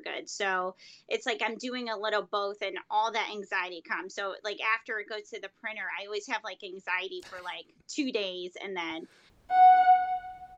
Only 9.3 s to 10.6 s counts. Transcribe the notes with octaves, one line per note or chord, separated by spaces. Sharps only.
F#5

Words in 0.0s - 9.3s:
good. So it's like I'm doing a little both, and all that anxiety comes. So like after it goes to the printer, I always have like anxiety for like two days, and then